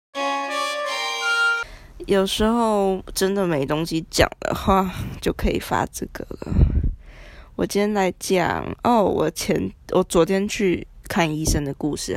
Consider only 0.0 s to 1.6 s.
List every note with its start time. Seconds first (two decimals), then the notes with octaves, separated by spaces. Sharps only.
0.15 C#4 F4 C#5
0.49 C#5 D5
0.86 A#4 G5 C6
1.22 F6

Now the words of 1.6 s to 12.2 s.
有时候真的没东西讲的话，就可以发这个了。我今天来讲哦，我前我昨天去看医生的故事。